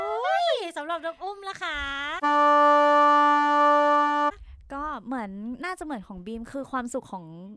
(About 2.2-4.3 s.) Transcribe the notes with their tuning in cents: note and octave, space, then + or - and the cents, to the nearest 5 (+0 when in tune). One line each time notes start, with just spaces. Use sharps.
D4 +0 D5 -5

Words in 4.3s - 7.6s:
ก็เหมือนน่าจะเหมือนของบีมคือความสุขของ